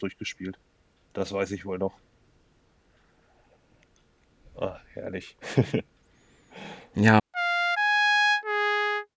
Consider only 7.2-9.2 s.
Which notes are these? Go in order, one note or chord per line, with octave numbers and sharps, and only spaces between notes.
F5
G#5
G#4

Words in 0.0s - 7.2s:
durchgespielt. Das weiß ich wohl noch. Ach, herrlich. ja,